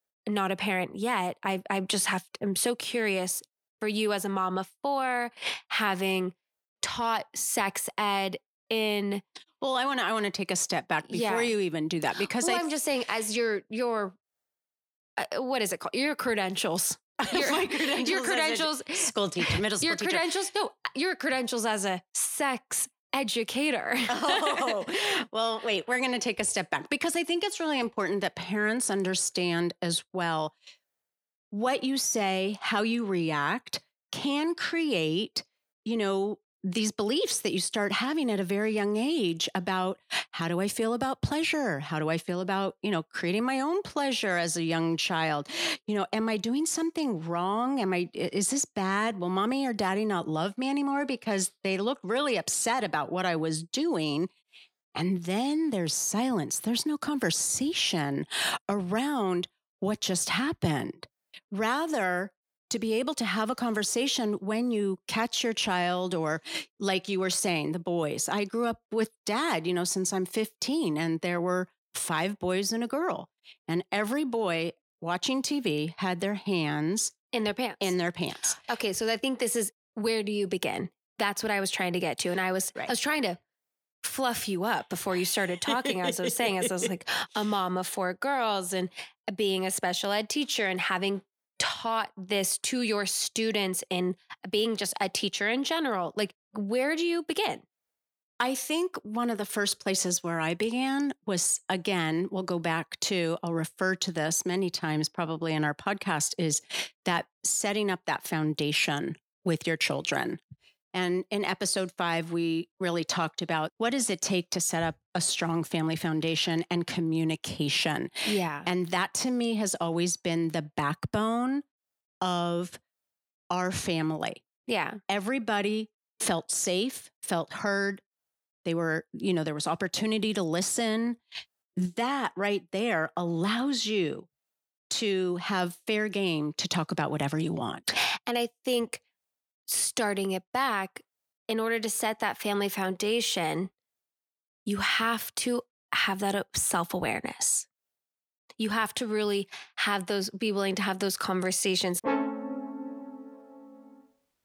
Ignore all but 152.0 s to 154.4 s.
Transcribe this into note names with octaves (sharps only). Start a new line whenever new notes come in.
A3 C4 C#4 A4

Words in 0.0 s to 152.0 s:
not a parent yet, I I just have I'm so curious for you as a mom of four, having taught sex ed in Well, I want to I want to take a step back before Yeah. you even do that because well, I I'm just saying as your your uh, what is it called? Your credentials. Your, my credentials, your credentials school teacher, middle school your teacher. credentials no your credentials as a sex educator oh, well, wait, we're going to take a step back because I think it's really important that parents understand as well what you say, how you react can create, you know, these beliefs that you start having at a very young age about how do I feel about pleasure? How do I feel about, you know, creating my own pleasure as a young child? You know, am I doing something wrong? Am I, is this bad? Will mommy or daddy not love me anymore because they look really upset about what I was doing? And then there's silence. There's no conversation around what just happened. Rather, to be able to have a conversation when you catch your child, or like you were saying, the boys. I grew up with dad, you know, since I'm 15, and there were five boys and a girl. And every boy watching TV had their hands in their pants. in their pants. okay, so I think this is where do you begin? That's what I was trying to get to, and I was Right. I was trying to fluff you up before you started talking. as I was saying, as I was like a mom of four girls and being a special ed teacher and having taught this to your students and being just a teacher in general. Like, where do you begin? I think one of the first places where I began was again, we'll go back to, I'll refer to this many times probably in our podcast, is that setting up that foundation with your children. And in episode five, we really talked about what does it take to set up a strong family foundation and communication. Yeah. And that to me has always been the backbone of our family Yeah. everybody felt safe, felt heard. They were, you know, there was opportunity to listen. That right there allows you to have fair game to talk about whatever you want. And I think starting it back, in order to set that family foundation, you have to have that self awareness. You have to really have those, be willing to have those conversations.